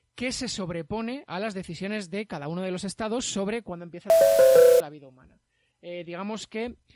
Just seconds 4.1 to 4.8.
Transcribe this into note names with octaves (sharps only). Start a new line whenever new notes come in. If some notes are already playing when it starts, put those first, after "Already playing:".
Already playing: E5
C#5
C5
B4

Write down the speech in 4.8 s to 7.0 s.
la vida humana. Eh, digamos que